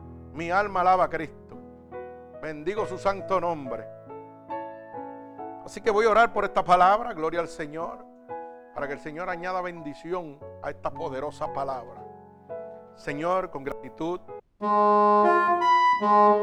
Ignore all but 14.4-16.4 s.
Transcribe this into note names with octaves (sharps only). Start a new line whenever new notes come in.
G#3
F4
B5
G#3